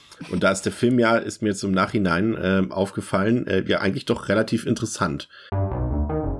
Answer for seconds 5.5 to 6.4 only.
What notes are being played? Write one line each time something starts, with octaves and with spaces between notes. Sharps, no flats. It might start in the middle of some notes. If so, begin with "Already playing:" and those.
G2
B1
D2
D#3
F#1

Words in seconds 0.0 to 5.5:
Und da ist der Film ja, ist mir jetzt im Nachhinein äh, aufgefallen, äh, ja eigentlich doch relativ interessant